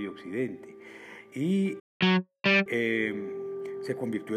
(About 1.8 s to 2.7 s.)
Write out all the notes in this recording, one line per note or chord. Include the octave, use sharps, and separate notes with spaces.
F#3
G3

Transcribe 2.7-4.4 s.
eh, se convirtió